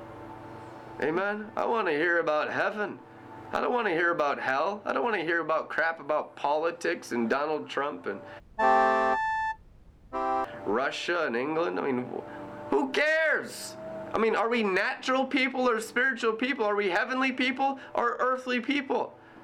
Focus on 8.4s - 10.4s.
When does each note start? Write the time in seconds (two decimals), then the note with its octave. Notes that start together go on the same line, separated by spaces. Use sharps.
8.59 A3 C4 G4 A5
10.13 C4 E4 G4